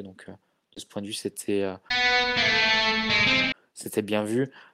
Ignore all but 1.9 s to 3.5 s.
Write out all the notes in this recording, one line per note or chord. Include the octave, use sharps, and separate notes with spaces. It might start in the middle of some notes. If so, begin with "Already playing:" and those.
Already playing: B3
A#3
A3
G#3
C4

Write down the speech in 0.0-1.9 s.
Donc de ce point de vue, c'était